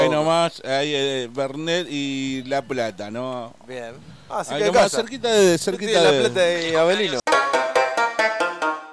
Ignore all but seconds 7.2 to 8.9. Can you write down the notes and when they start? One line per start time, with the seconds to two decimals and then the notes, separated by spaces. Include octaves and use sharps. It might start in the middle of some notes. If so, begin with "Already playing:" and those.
7.27 D#4
7.32 C#3 C#4
7.53 C3 C4
7.75 C3 C4
7.97 A#3
8.19 A3
8.40 F3
8.62 D#3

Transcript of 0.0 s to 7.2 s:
Ahí nomás, ahí eh, Bernet y La Plata, ¿no? Bien. Ah, Ahí cerca de nomás, casa. cerquita de, cerquita de la plata y Avelino.